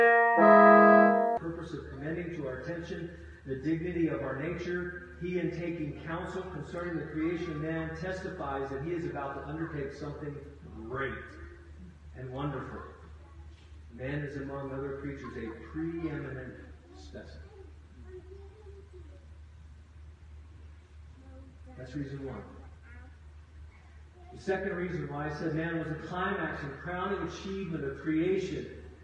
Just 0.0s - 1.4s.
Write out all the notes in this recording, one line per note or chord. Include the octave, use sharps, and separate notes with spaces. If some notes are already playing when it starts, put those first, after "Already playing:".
Already playing: A#3
E3 G#3 E4 G#4 E5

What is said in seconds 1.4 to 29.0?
purpose of commending to our attention the dignity of our nature, he in taking counsel concerning the creation of man testifies that he is about to undertake something great and wonderful. Man is among other creatures a preeminent specimen. That's reason one. The second reason why I said man was the climax and crowning achievement of creation